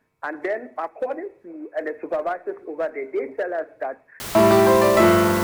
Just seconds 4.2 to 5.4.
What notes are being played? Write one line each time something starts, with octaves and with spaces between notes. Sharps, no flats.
A2 G3 E4
G4
C5
D5
G2 F3 A3 E5